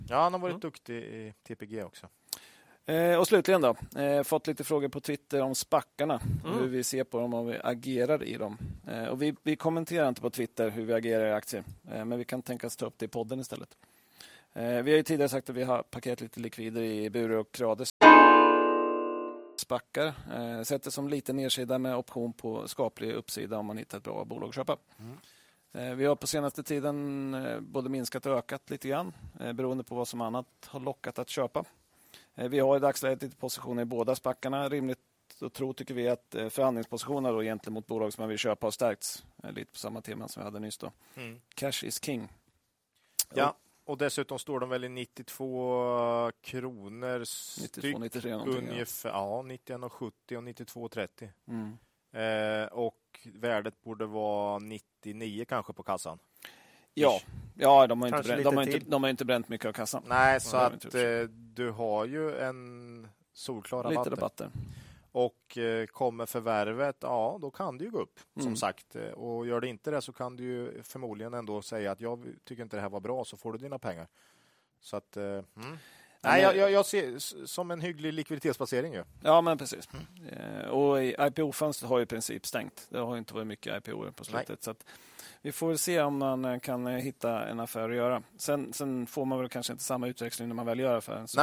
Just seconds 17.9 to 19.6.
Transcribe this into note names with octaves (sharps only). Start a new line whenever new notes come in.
B3 D4 D#4 F4 G#4 A4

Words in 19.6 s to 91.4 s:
spackar. Eh, sett det som liten nedsida med option på skaplig uppsida om man hittar ett bra bolag att köpa. Mm. Eh, vi har på senaste tiden eh, både minskat och ökat lite grann eh, beroende på vad som annat har lockat att köpa. Vi har i dagsläget lite positioner i båda spackarna. Rimligt att tro tycker vi att förhandlingspositionerna då egentligen mot bolag som man vill köpa har stärkts. Lite på samma tema som vi hade nyss. Då. Mm. Cash is king. Ja, och dessutom står de väl i 92 kronor 92, 93 ungefär. Ja, ja 91,70 och 92,30. Mm. Eh, och värdet borde vara 99 kanske på kassan. Ja, ja de, har inte bränt, de, har inte, de har inte bränt mycket av kassan. Nej, så att eh, du har ju en solklar rabatt. Lite rabatter. Och eh, kommer förvärvet, ja då kan det ju gå upp mm. som sagt. Eh, och gör det inte det så kan du ju förmodligen ändå säga att jag tycker inte det här var bra så får du dina pengar. Så att, mm. Nej, jag, jag, jag ser som en hygglig likviditetsplacering. Ju. Ja, men precis. Mm. Och IPO-fönstret har i princip stängt. Det har inte varit mycket IPO på slutet. Nej. Så vi får väl se om man eh, kan hitta en affär att göra. Sen, sen, får man väl kanske inte samma utväxling när man väl gör affären som,